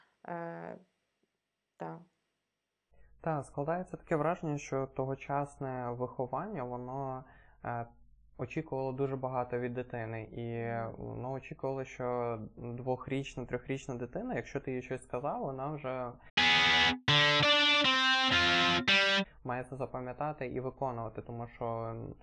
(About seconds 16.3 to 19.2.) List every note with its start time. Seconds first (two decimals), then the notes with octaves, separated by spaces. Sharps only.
16.38 B3 G#4
17.09 D3
17.43 D4 D5
17.85 C4
18.33 C4 F4
18.88 G3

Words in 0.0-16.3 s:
Е, Так. Так, складається таке враження, що тогочасне виховання, воно е, очікувало дуже багато від дитини. І ну, очікувало, що двохрічна, трьохрічна дитина, якщо ти їй щось сказав, вона вже